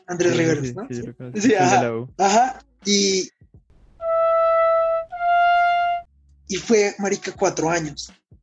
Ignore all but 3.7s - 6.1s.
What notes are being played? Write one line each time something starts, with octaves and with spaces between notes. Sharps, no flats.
E5
F5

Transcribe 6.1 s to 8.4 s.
y fue, marica, cuatro años.